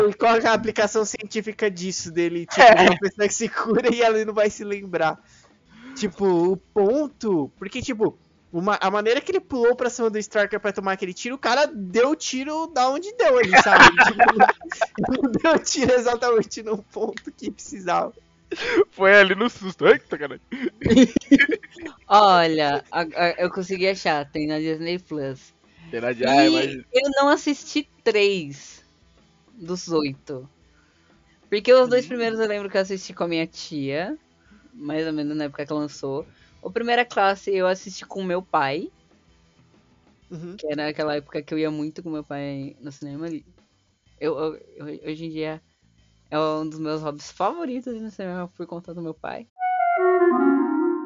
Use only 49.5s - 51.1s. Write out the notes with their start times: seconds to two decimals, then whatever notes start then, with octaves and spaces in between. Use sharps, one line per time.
49.59 F#5
49.79 F5
49.98 F#4
50.19 F4
50.32 B3
50.39 C#4
50.59 D#4
50.78 F4